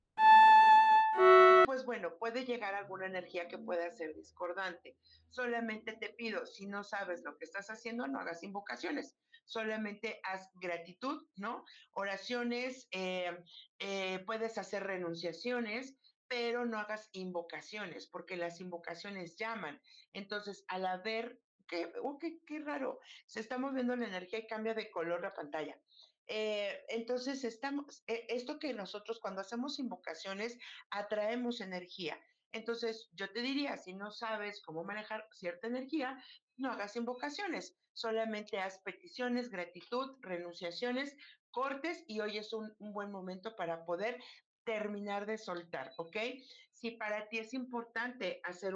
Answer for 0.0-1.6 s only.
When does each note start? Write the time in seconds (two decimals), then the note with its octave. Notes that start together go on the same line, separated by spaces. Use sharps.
0.21 A5
1.17 F#4 E5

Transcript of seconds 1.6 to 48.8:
pues bueno, puede llegar alguna energía que pueda ser discordante. Solamente te pido, si no sabes lo que estás haciendo, no hagas invocaciones, solamente haz gratitud, ¿no? Oraciones, eh, eh, puedes hacer renunciaciones, pero no hagas invocaciones, porque las invocaciones llaman. Entonces, al haber qué, oh, qué raro, se está moviendo la energía y cambia de color la pantalla. Eh, entonces, estamos, eh, esto que nosotros cuando hacemos invocaciones atraemos energía. Entonces, yo te diría, si no sabes cómo manejar cierta energía, no hagas invocaciones, solamente haz peticiones, gratitud, renunciaciones, cortes y hoy es un, un buen momento para poder terminar de soltar, ¿ok? Si para ti es importante hacer